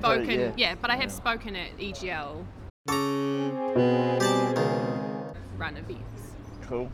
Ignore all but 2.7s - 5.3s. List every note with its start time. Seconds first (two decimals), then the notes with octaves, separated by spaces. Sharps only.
2.88 C#3 A4 A#5 C#6 D6
3.34 C4 G#4
3.75 B2 B3
4.20 G3 G4 D5 A5
4.56 C#2 D#3 G#3